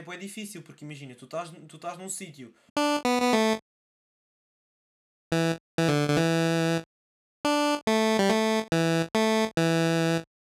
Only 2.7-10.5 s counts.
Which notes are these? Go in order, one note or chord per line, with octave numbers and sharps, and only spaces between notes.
D4
B3
B3
A3
E3
E3
D3
D3
E3
D4
A3
G3
A3
E3
A3
E3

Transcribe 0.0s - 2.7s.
bem difícil, porque imagina, tu estás, tu estás num sítio